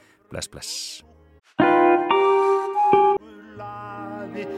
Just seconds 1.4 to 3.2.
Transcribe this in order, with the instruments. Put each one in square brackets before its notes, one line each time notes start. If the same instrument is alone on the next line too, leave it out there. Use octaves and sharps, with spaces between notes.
[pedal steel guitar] D#4 F4 B4 [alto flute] G5
[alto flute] G4 [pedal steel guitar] A#5 D6
[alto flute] G#5
[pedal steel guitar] G4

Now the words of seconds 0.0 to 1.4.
Bless, bless.